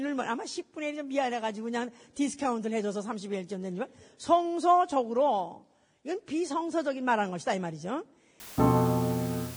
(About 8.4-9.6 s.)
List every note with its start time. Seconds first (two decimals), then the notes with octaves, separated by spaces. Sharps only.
8.58 F2 B2 A4 C6